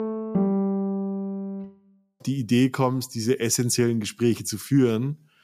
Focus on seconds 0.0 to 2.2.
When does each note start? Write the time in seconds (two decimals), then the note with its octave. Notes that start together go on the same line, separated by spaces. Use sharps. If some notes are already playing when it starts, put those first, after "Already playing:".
Already playing: A3
0.35 G3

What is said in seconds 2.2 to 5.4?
die Idee kommst, diese essentiellen Gespräche zu führen.